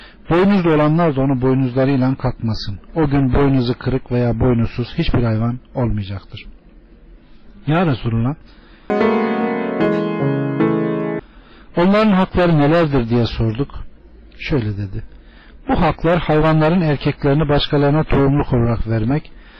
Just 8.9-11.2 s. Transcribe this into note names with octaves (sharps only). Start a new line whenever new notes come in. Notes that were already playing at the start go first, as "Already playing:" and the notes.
Already playing: F#3 G#3 B3 C#4
A3 A#3
A#3
E3 G#3
C#3
E3 A3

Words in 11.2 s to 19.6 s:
onların hakları nelerdir diye sorduk. Şöyle dedi. Bu haklar hayvanların erkeklerini başkalarına tohumluk olarak vermek,